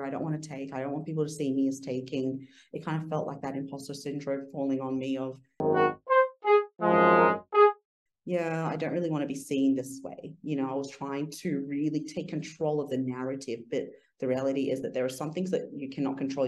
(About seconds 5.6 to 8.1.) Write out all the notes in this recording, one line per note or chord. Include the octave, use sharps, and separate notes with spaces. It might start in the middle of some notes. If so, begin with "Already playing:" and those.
Already playing: G#1 F#2 D#3
F#4
C5
G#4
G#1 F#2 F3 G#3
A#4
G#4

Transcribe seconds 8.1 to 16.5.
yeah, I don't really want to be seen this way. You know, I was trying to really take control of the narrative, but the reality is that there are some things that you cannot control.